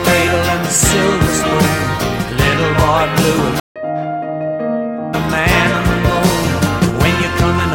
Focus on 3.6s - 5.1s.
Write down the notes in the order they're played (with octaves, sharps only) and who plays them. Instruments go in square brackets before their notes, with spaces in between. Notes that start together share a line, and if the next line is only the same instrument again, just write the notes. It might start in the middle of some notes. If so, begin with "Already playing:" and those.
[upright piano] D#5
D#3 F5
F5
D#3 D#5
D#5
A#3 D#5
D#3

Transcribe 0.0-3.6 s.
cradle and the silver spoon. Little boy blue and